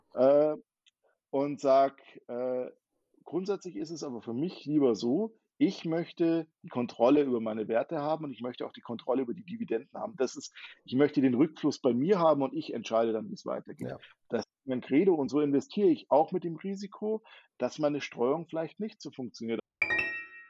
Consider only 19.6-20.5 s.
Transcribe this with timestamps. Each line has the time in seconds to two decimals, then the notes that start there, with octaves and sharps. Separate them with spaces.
19.82 D7
19.90 A#6
19.99 E7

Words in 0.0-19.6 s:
Äh, und sag, äh, grundsätzlich ist es aber für mich lieber so, ich möchte die Kontrolle über meine Werte haben und ich möchte auch die Kontrolle über die Dividenden haben. Das ist, ich möchte den Rückfluss bei mir haben und ich entscheide dann, wie es weitergeht. Ja. Das ist mein Credo und so investiere ich auch mit dem Risiko, dass meine Streuung vielleicht nicht so funktioniert.